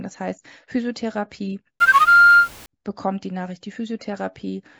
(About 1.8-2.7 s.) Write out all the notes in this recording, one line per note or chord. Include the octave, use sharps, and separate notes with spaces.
F6
G6
C#6
D#6
F6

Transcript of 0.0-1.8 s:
Das heißt, Physiotherapie,